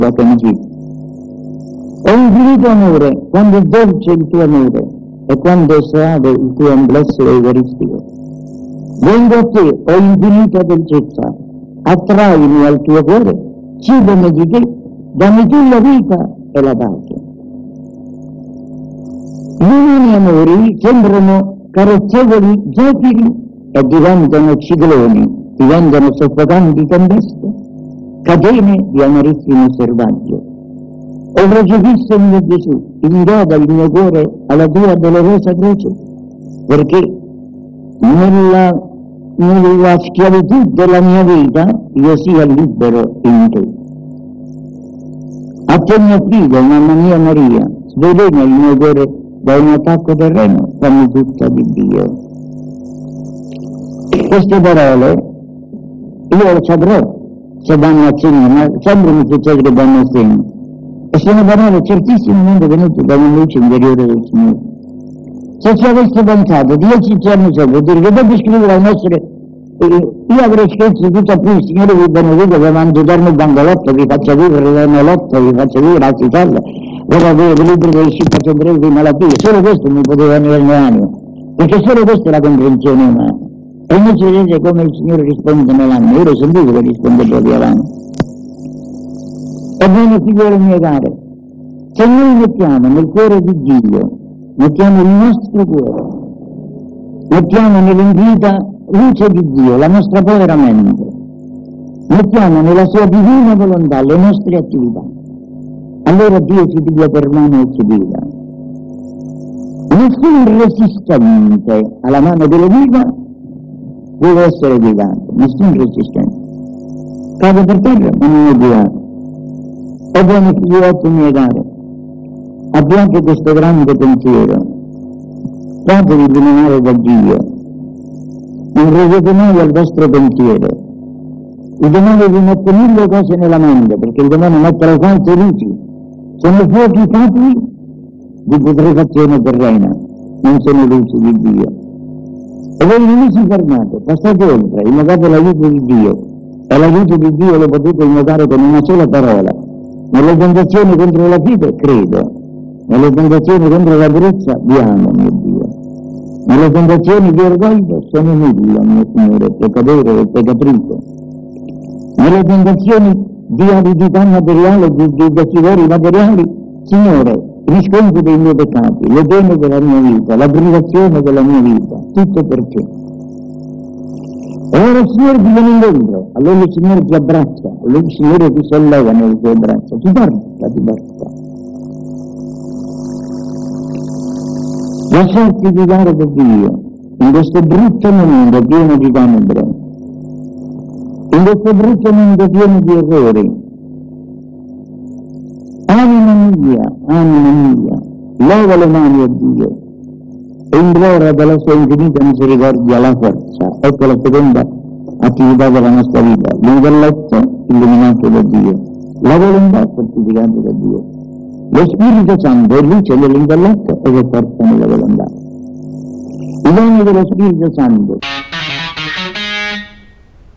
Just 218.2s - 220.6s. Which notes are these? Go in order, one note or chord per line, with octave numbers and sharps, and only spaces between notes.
C#3
E3
D#3
C#3
E3
D#3
F#3
G#3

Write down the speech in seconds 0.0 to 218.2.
qualche amicizia. È infinito amore, quando è dolce il tuo amore e quando è soave il tuo amplesso eucaristico. Vengo a te, o infinita dolcezza, attraimi al tuo cuore, cibami di te, dammi tu la vita e la pace. Gli umani amori sembrano carezzevoli zefiri e diventano cicloni, diventano soffocanti tempeste, catene di amarissimo selvaggio. O crocifisso mio Gesù, indoda il mio cuore alla tua dolorosa croce, perché nella, nella schiavitù della mia vita io sia libero in te. A te mio figlio, mamma mia Maria, svelena il mio cuore da un attacco terreno, fammi tutta di Dio. Queste parole io le saprò se danno a segno, ma sempre mi succede che danno a segno. E sono parole certissimamente venute da luce interiore del Signore. Se ci avessi pensato dieci giorni dopo, dire che dopo scrivere al nostro io avrei scritto tutto a più, il Signore vi benedica, vi mando eterno bancolotto, vi faccia vivere l'enolotto, vi faccia vivere la citella, ora avere libri dei 500 di malattie, solo questo mi poteva venire nell'animo, perché solo questa è la comprensione umana. E invece vedete come il Signore risponde nell'anima, io l'ho sentito che risponde proprio all'anima. Ebbene, figliole mie care, se noi mettiamo nel cuore di Dio, mettiamo il nostro cuore, mettiamo nell'invita luce di Dio, la nostra povera mente, mettiamo nella sua divina volontà le nostre attività, allora Dio ci piglia per mano e ci guida. Nessun resistente alla mano della vita deve essere guidato, nessun resistente. Cade per terra ma non è guidato. Ebbene, figliotti miei cari, abbiate questo grande pensiero, fatevi illuminare da Dio, non credete mai al vostro pensiero. Il demonio vi mette mille cose nella mente, perché il demonio mette le false luci. Sono fuochi capri di putrefazione terrena, non sono luci di Dio. E voi non vi fermate, passate oltre, invocate l'aiuto di Dio. E l'aiuto di Dio lo potete invocare con una sola parola. Nelle tentazioni contro la fede, credo. Nelle tentazioni contro la durezza, vi amo, mio Dio. Nelle tentazioni di orgoglio sono nulla, mio Signore, peccatore e peccatrice. Nelle tentazioni di avidità materiale, di, di desideri materiali, Signore, riscontro dei miei peccati, le pene della mia vita, la privazione della mia vita, tutto perché. E ora il Signore ti viene incontro, allora il Signore ti abbraccia, allora il Signore ti solleva nelle sue braccia, ti porta, ti porta. Lasciarti guidare da Dio in questo brutto mondo pieno di tenebre, in questo brutto mondo pieno di errori. Anima mia, anima mia, leva le mani a Dio implora dalla sua infinita misericordia la forza. Ecco la seconda attività della nostra vita, l'intelletto illuminato da Dio, la volontà fortificata da Dio. Lo Spirito Santo è luce dell'intelletto ed è forza nella volontà. I doni dello Spirito Santo